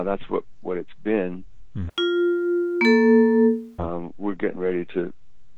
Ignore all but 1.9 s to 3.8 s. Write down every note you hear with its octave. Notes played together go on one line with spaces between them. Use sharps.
F4
A#3 A4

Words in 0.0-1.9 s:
That's what what it's been. Mhm.